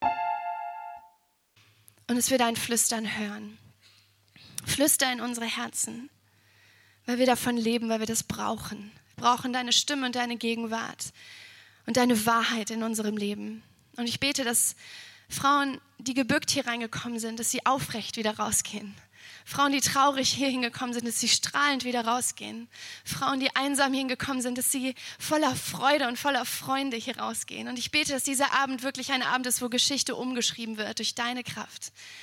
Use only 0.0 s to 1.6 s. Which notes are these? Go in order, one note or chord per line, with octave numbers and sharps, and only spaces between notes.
F5 G#5 A5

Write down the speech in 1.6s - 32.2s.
und dass wir dein Flüstern hören. Flüster in unsere Herzen, weil wir davon leben, weil wir das brauchen. Wir brauchen deine Stimme und deine Gegenwart und deine Wahrheit in unserem Leben. Und ich bete, dass Frauen, die gebückt hier reingekommen sind, dass sie aufrecht wieder rausgehen Frauen, die traurig hier hingekommen sind, dass sie strahlend wieder rausgehen. Frauen, die einsam hingekommen sind, dass sie voller Freude und voller Freunde hier rausgehen. Und ich bete, dass dieser Abend wirklich ein Abend ist, wo Geschichte umgeschrieben wird durch deine Kraft.